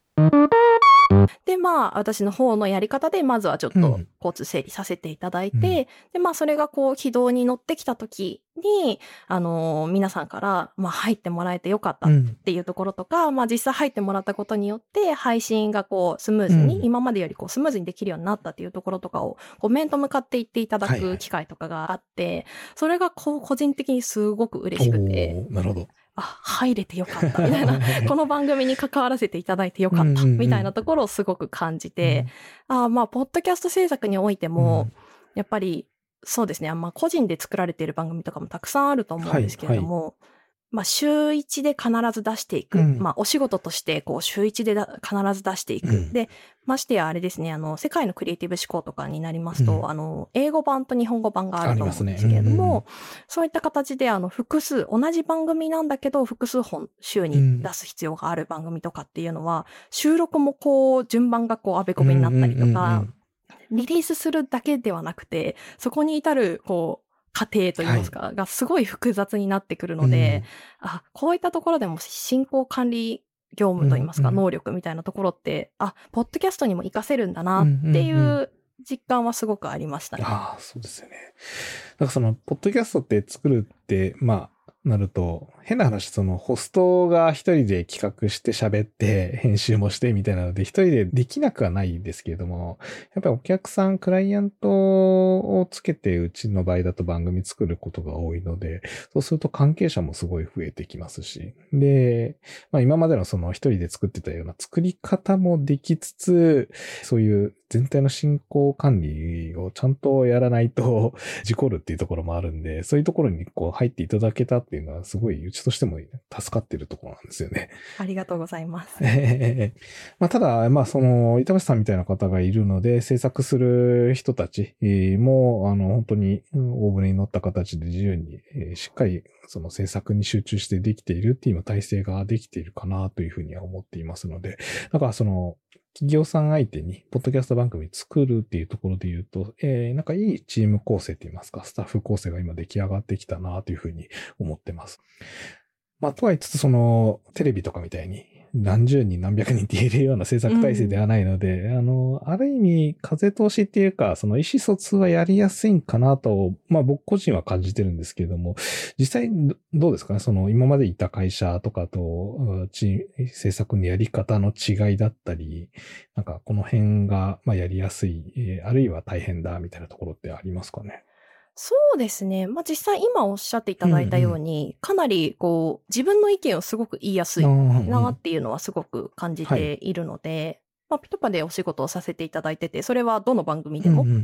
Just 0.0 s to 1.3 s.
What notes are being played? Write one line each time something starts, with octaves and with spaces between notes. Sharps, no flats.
D#3
D4
A#4
C#6
G2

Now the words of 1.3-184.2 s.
で、まあ、私の方のやり方で、まずはちょっとうん。交通整理させていただいて、うん。で、まあ、それがこう、軌道に乗ってきた時に、あの皆さんから、まあ、入ってもらえてよかったうん。っていうところとか、まあ実際入ってもらったことによって配信がこうスムーズに、うん。今までよりこうスムーズにできるようになったっていうところとかをこう面と向かって言っていただはいはい。く機会とかがあって、それがこう個人的にすごく嬉しくて、なるほど。あ、入れてよかった。みたいな、 この番組に関わらせていただいてよかった。みたいなところをすごく感じて、あまあ、ポッドキャスト制作においても、やっぱり、そうですね。まあ、個人で作られている番組とかもたくさんあると思うんですけれども、まあ、週1で必ず出していく。うん。まあ、お仕事として、こう、週1でだ必ず出していく。うん。で、ましてや、あれですね、あの、世界のクリエイティブ思考とかになりますと、うん。あの、英語版と日本語版があると思うんですけれどありますね。そういった形で、あの、複数、同じ番組なんだけど、複数本週に出す必要がある番組とかっていうのは、収録もこう、順番がこう、あべこべになったりとか、リリースするだけではなくて、そこに至る、こう、過程といいますか、がすごい複雑になってくるので、あ、こういったところでも進行管理業務といいますか、うんうん能力みたいなところって、あ、ポッドキャストにも活かせるんだなっていうんうんう実感はすごくありましたね。ああ、そうですよね。なんかその、ポッドキャストって作るって、まあ、なると、変な話、その、ホストが一人で企画して喋って、編集もしてみたいなので、一人でできなくはないんですけれども、やっぱりお客さん、クライアントをつけて、うちの場合だと番組作ることが多いので、そうすると関係者もすごい増えてきますし、で、まあ今までのその一人で作ってたような作り方もできつつ、そういう全体の進行管理をちゃんとやらないと 事故るっていうところもあるんで、そういうところにこう入っていただけたっていうのはすごいうちとしても助かってるところなんですよね。ありがとうございます。え えまあ、ただ、まあ、その、板橋さんみたいな方がいるので、制作する人たちえーも、あの、本当にうん大船に乗った形で自由に、えーしっかり、その制作に集中してできているっていう今体制ができているかなというふうには思っていますので、だからその、企業さん相手に、ポッドキャスト番組作るっていうところで言うと、えーなんかいいチーム構成って言いますか、スタッフ構成が今出来上がってきたなというふうに思ってます。まあ、とはいつつ、その、テレビとかみたいに、何十人何百人って言えるような制作体制ではないので、あの、ある意味、風通しっていうか、その意思疎通はやりやすいんかなと、まあ僕個人は感じてるんですけれども、実際どどうですかね？その今までいた会社とかと、うんチ制作のやり方の違いだったり、なんかこの辺が、まあやりやすい、えーあるいは大変だみたいなところってありますかね？そうですね。まあ、実際今おっしゃっていただいたように、かなりこう、自分の意見をすごく言いやすいなっていうのはすごく感じているので、まあ、ピトパでお仕事をさせていただいてて、それはどの番組でもうんうん。